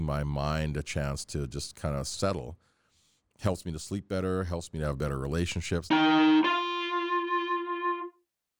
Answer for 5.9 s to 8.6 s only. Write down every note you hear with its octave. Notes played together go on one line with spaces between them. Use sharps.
D#4 G5
F4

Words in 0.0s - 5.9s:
my mind a chance to just kind of settle helps me to sleep better, helps me to have better relationships,